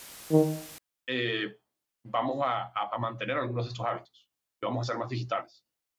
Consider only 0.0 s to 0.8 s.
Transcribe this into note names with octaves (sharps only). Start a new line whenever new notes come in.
D#3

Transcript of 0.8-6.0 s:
eh, vamos a, a, mantener algunos de estos hábitos y vamos a ser más digitales.